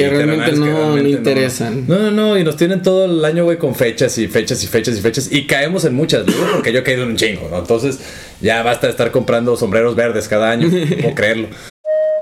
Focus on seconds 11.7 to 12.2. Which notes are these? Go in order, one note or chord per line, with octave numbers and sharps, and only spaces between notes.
D#5